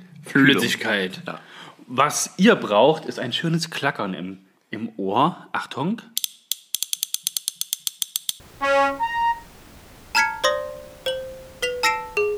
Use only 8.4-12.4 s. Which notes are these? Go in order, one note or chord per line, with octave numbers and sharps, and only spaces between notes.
C#4
A#5
A5 A#5 F6 G#6 B6 C#7
C5 D5 C6 D#6 A#6
C5 F#7
B4 B6 F7
A5 E6 A#6 C7 D7 E7
G#4